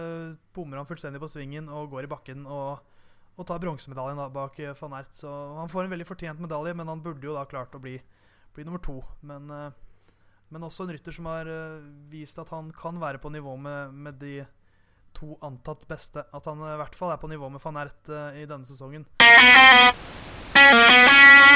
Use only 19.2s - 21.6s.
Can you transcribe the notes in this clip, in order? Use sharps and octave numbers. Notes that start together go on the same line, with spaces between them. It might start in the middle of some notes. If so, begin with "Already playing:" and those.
A#3
B3
C4
B3
C#4
A#3
B3
C#4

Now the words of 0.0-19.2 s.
bommer han fullstendig på svingen og går i bakken og og tar bronsemedaljen da bak eh, van Ert. Så han får en veldig fortjent medalje, men han burde jo da klart å bli, bli nummer to. Men, eh, men også en rytter som har eh, vist at han kan være på nivå med, med de to antatt beste. At han i hvert fall er på nivå med van Ert i denne sesongen.